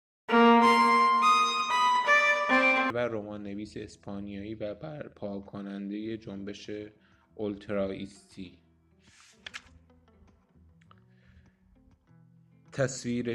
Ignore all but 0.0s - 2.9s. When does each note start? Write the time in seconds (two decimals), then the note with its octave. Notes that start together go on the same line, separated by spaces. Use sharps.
0.28 A#3
0.63 C6
1.22 D#6
1.70 B5
2.06 D5
2.49 C4